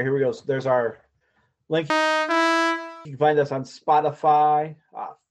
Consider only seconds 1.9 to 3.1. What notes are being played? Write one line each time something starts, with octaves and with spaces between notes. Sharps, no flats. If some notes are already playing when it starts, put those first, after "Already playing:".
Already playing: D#4
E4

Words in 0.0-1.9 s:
Here we go. So there's our link.